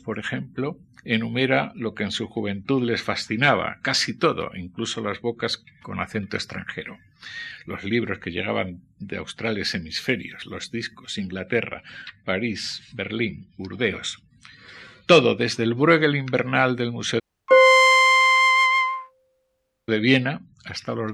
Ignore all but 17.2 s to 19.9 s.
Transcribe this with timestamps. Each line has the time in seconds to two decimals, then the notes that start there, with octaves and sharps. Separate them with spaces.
17.51 C5 C6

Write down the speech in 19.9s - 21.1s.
de Viena hasta los